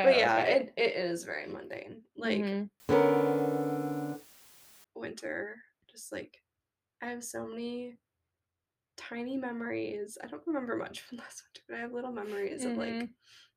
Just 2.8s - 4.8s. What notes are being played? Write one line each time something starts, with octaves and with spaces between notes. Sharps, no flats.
D3 B3 C#4 A#4